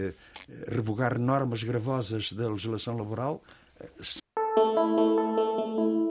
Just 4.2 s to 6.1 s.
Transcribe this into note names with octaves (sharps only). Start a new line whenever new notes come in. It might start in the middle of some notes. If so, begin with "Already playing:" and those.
A4
A3
E4
A3
A4
A3
A3
E4